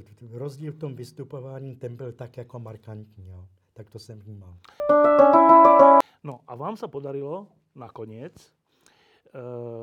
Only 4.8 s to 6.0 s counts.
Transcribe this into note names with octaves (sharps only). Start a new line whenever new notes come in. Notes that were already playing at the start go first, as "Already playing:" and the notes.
Already playing: D5
D4
E5
C#4
E4
E4
D5
C#4